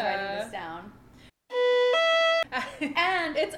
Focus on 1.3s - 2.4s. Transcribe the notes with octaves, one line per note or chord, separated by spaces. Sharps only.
B4
E5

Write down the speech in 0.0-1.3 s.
writing this down.